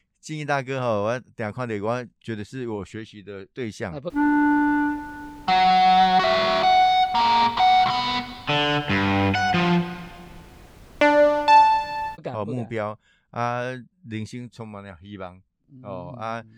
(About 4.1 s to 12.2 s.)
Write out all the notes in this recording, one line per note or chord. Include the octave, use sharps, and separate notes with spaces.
D4
F#3
F#4 E5
F#5
G#2 A#3
G2 F#5
C2 B3
D3
G2
F#5
F3
D4
A5